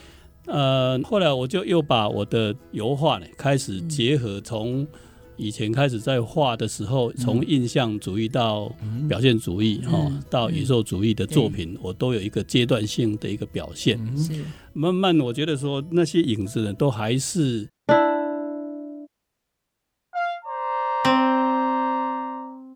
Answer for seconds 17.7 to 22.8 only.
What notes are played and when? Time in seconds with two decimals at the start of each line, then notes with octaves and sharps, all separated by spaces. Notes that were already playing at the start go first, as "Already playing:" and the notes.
17.89 D4 E4
20.14 F5
20.45 C5 D5 A#5
21.05 C4